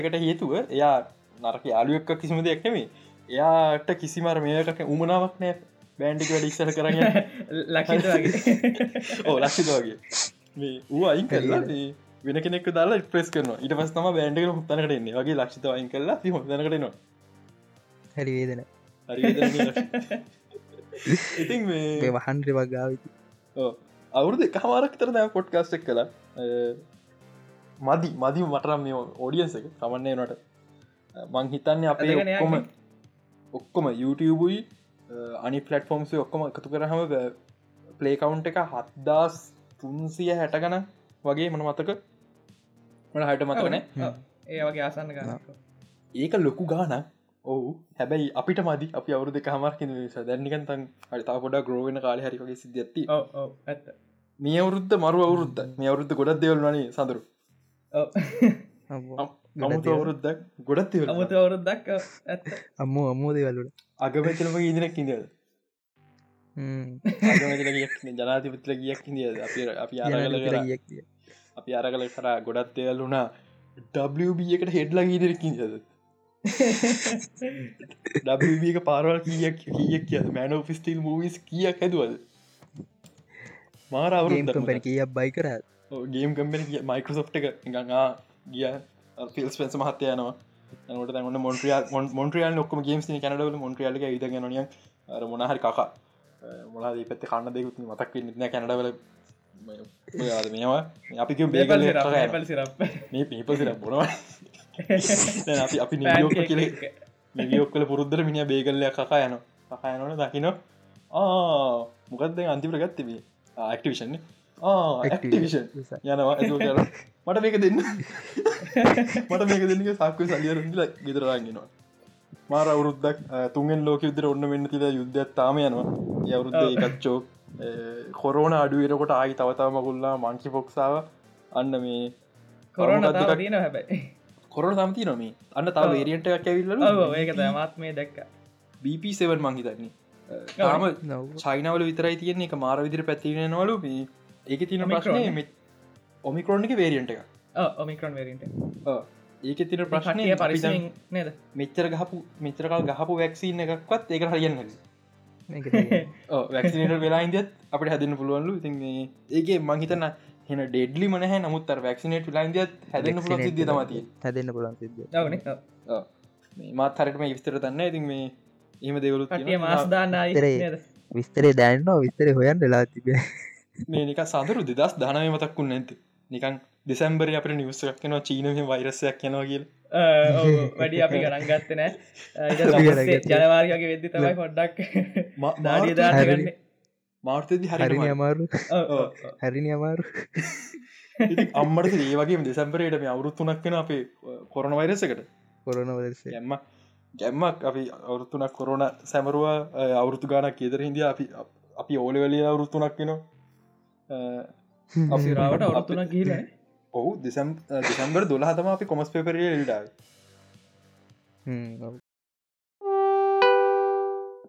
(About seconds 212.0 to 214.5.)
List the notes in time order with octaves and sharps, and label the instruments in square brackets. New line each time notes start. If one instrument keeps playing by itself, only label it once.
[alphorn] G4
[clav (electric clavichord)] B4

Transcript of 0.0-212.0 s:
එකට හේතුව එයා නරක යාලුවක් කිසිම දෙයක් නෙමේ එයාට කිසිමර මේකට උමනාවක් නෑ. බෑන්ඩික වැඩ ඉස්සර කරන්න ලක්ෂ ඕ ලක්ෂිත වගේ. මේ ඌ අයින් කරලා වෙන කෙනෙක් දාලා ප්‍රෙස් කරන ඉට පස් තම බෑන්ඩක හොත්තනකට එන්නේ. වගේ ලක්ෂිත වයින් කරලා හොදනකටනවා හැරි වේදන. ඉතින් මේ වහන්්‍ර වගාවිති අවුරුදු එකමාරක් තර දැ පොට්කාස්ටක් කලා මදි මදි මටරම් මේ ඕඩියන්ස එක තමන්නේ නට මං හිතන්නේ අපේ ඔක්කොම ඔක්කොම YouTubeයි අනි පලටෆෝම්ස් ඔක්කොම එකතු කරහම පලේකවුන්් එක හත්දස් තුන්සිය හැටගන වගේ මන මතක? මට හට මතකන ඒ වගේ ආසන්න ගන්න ඒක ලොකු ගාන ඔහු හැබැයි අපිට මදි අපි අවුරු දෙක හමරක දැන්නිකන් තන් අතා පොඩ ග්‍රෝවෙන කාල හරිකගේ සිද්ධත්ති ඇත්ත. මේ අවුරුද්ධ මරු අවුරුද්ධ මේ අවුරුද්ධ ගොඩක් දෙවල් වනේ සඳරු. අමුතු අවුරුද්දක් ගොඩත් අමුතු අවුරුද්දක් ඇත්ත. අම්මෝ අම්මෝ දෙවල්ලට අගමැතනම ඉදිනක් ඉඳද ජනාතිපත්‍ර ගියක් ඉදිද අපි අරගල අපි අරගල කරා ගොඩත් දෙවල් වුණා WB එකට හෙඩ්ලා ඉදිරකින් ජද ඩක පාරවල් කියක් කියක් කිය මැන ෆිස්ටිල් මූවිස් කියක් හැදුවද මාරවරු කියක් බයි කර ගේම් කම්පෙන මයිකරසෝට් එක ගඟා ගිය ෆිල්ස් පෙන්ස මහත්තය යනවා නට න මොන්ට්‍රිය මොන්ට්‍රියල් නොක්ම ගේම්ස් කැනඩල මොන්ට්‍රියල්ක ඉද ගනනිය අර මොනහරි කකා මොලා පැත්ත කන්න දෙකුත් මතක් න්න කැනඩවල මේවා? අපි බේගල් මේ පිප සිර බොනවා. අපි අපි නියෝක කියල නිියෝක් කල පුරුද්දර මිනි බේගල්ලය කකා යන කකා යනන දකින මොකක්ද අන්තිපර ගත්තබේ ආක්ටිවිෂන් ආක්ටිවිෂන් යනවා. මට මේක දෙන්න. මට මේක දෙන්න සක්ව සලියරල ගෙදරාගෙනවා මාර අවුරුද්දක් තුන්ෙන් ලෝක විදර ඔන්න වෙන්න තිල යුද්ධ තාම යනවා. යවුරුද්ධ එකච්චෝ කොරෝන අඩුවරකොට ආයි තවතාව මකුල්ලා මංකි පොක්සාාව අන්න මේ කොරන තියන හැබැයි. කොරන සමති නොමේ අන්න තව වේරියන්ට එකක් ඇවිල්ල ඒක තමත් මේ දැක්ක. BP7 මංහිතන්නේ තාම චයිනවල විතරයි තියන්නේ එක මාර විදිර පැතිවෙන නොලු ඒක තින ප්‍රශ්නය මෙ ඔමිකරෝන් එක වේරියන්ට එක. ඔමිකරන් වේරිට ඒක තින ප්‍රශ්නය පරිස නේද? මෙච්චර ගහපු මෙච්චරකල් ගහපු වැක්සිීන එකක්වත් ඒක හරියන්න වැක්සිනට වෙලා ඉදත් අපට හැදන්න පුළුවන්ලු ඉතින් ඒගේ මංහිතන්න හෙන ඩෙඩ්ලි මනහ නමුත් වැක්සිනට ලයින්දත් හැදන්න පුල සිද්ධ තමතිය හැදන්න පුලන් මාත් හරටම විස්තර තන්න ඉතින් මේ එහෙම දෙවලුත් මාස්දාන්න විස්තරේ දැන්නවා. විස්තරේ හොයන් වෙලා තිබේ මේ නික සඳරු දෙදස් දානය මතක්කුන්න ඇත නිකන් දෙසැම්බර අප නිවස්සක් කෙනවා චීනම වෛරසයක් යනවා කියල. වැඩි අපි ගණන් ගත්ත නෑ. ජනවාරගේ වෙද්දි තමයි පොඩ්ඩක් දාඩියදාගන්න මාර්තදි හරි අමාරු. හැරිනි අමාරු. අම්මට ඒ වගේ දෙසැම්පරයට මේ අවුරුත්තුනක් වෙන අපේ කොරන වෛරසකට කොරන වරස ගැම්ම ගැම්මක් අපි අවුරුත්තුනක් කොරෝන සැමරුවා අවුරුතු ගානක් කියදර හිදිය අපි අපි ඕලවලිය අවුරුත්තුනක් වෙනවා අපිරාවට අවුත්තුනක් කියල ඔහු දෙසම් දෙසම්බර් දොලා හතම අපි කොමස් පේපරය ල්ඩාව